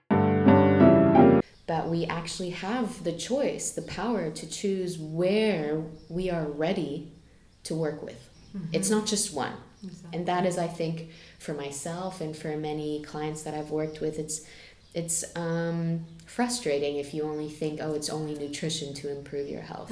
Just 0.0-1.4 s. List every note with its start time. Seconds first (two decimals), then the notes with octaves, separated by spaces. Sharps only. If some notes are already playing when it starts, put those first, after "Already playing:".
0.11 G2 D3 A3
0.45 G2 D3 G3 C#4
0.80 F2 C#3 E3 G3 E5
1.15 F2 C#3 G3 A#3 G5